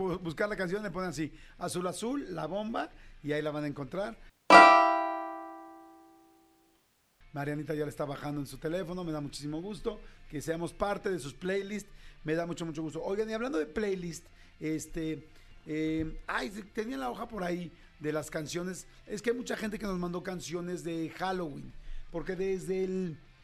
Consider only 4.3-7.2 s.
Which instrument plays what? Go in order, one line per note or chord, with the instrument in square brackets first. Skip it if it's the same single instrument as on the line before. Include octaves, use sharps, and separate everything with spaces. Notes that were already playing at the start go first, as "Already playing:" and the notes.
[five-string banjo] E4 G4 F5